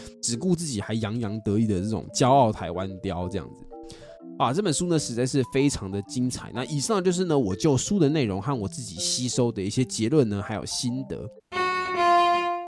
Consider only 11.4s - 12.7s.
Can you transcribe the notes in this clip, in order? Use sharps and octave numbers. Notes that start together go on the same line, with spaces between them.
F#4
F4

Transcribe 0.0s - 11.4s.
只顾自己还洋洋得意的这种骄傲台湾雕这样子。啊，这本书呢实在是非常的精彩。那以上就是呢，我就书的内容和我自己吸收的一些结论呢，还有心得。